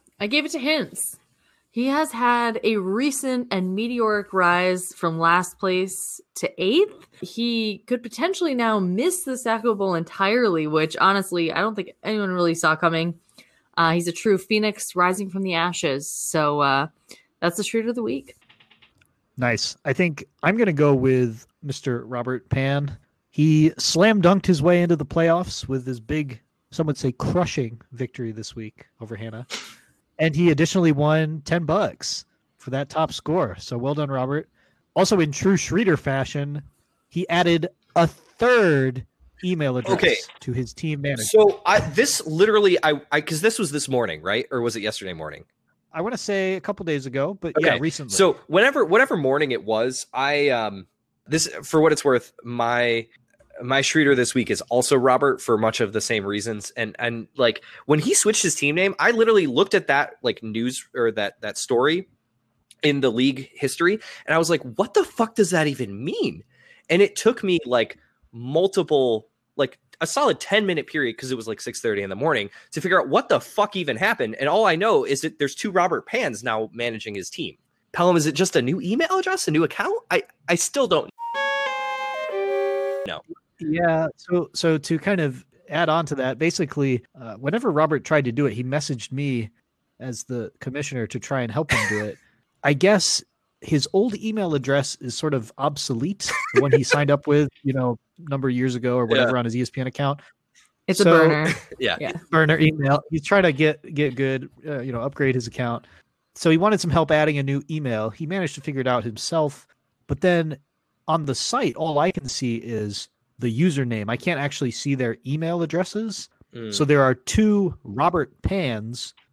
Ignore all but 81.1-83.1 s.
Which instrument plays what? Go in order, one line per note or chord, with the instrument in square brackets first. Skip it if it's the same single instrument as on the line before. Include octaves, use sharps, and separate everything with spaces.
[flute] A#5
[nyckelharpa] C#5 [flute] A5
[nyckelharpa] C5 [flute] G#5
[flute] G#5
D#5
[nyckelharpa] G4 [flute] D5
[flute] C#5